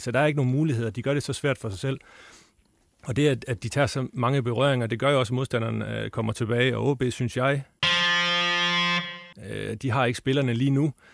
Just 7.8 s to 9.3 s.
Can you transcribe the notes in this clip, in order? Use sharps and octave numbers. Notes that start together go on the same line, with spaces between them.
F3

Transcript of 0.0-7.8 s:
Så der er ikke nogen muligheder. De gør det så svært for sig selv. Og det, at, at de tager så mange berøringer, det gør jo også, at modstanderen øh, kommer tilbage, og OB, synes jeg,